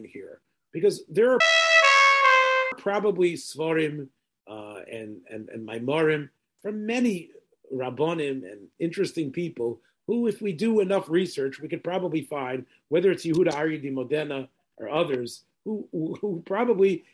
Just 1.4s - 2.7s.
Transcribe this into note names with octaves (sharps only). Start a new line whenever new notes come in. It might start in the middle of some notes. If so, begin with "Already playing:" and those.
Already playing: E5
C#5
C5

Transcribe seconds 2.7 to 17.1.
probably svarim uh, and and and maimorim from many rabbonim and interesting people who, if we do enough research, we could probably find whether it's Yehuda Aryeh di Modena or others who, who probably